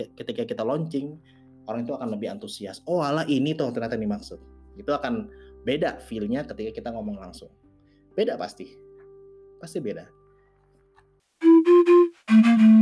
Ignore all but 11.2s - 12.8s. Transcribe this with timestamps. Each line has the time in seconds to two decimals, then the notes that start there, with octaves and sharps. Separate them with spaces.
11.43 E4
11.65 F4
11.86 F4
12.29 A3
12.43 A#3
12.58 A3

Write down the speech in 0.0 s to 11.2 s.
ketika kita launching orang itu akan lebih antusias. Oh ala ini tuh ternyata dimaksud. Itu akan beda feelnya ketika kita ngomong langsung. Beda pasti. Pasti beda.